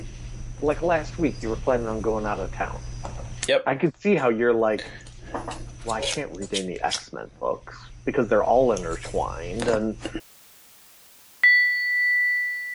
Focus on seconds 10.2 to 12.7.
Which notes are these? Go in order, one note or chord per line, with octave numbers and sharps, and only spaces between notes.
B6